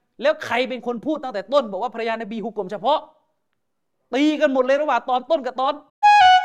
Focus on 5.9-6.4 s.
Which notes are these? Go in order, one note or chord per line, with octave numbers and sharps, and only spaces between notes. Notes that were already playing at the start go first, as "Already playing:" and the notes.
G#5
F#5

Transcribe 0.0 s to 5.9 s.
แล้วใครเป็นคนพูดตั้งแต่ต้น บอกว่าภรรยานบีฮุกกลมเฉพาะตีกันหมดเลยระหว่างตอนต้นกับตอน